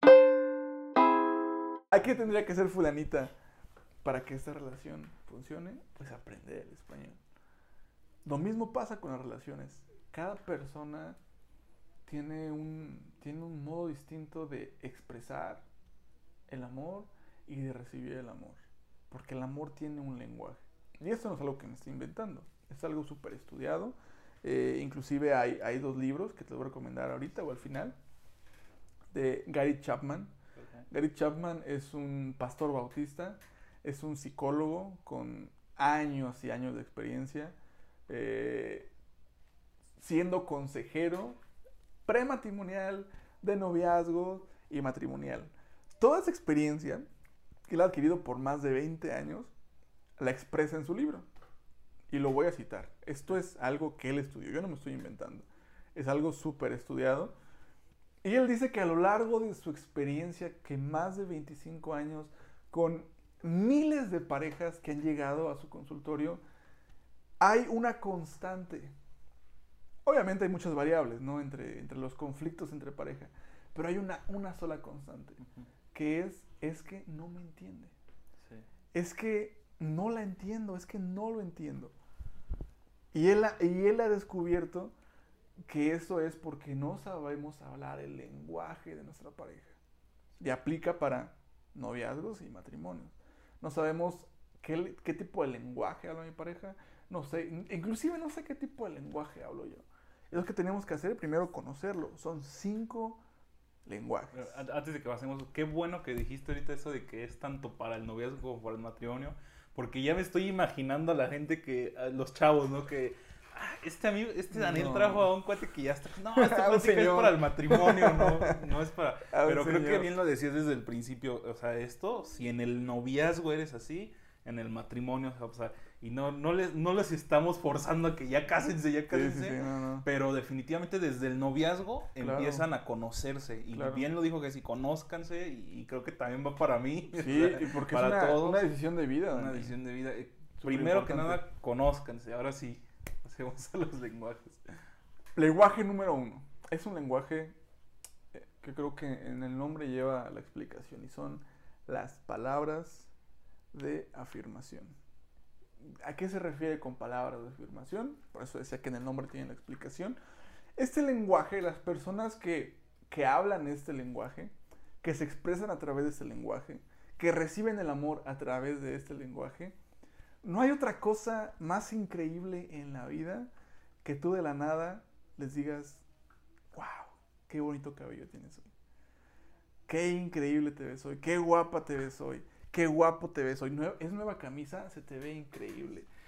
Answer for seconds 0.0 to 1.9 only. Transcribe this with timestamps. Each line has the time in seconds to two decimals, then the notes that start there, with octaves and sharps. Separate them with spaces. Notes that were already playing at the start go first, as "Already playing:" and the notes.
0.03 D4 C5
0.96 C4 E4 G#4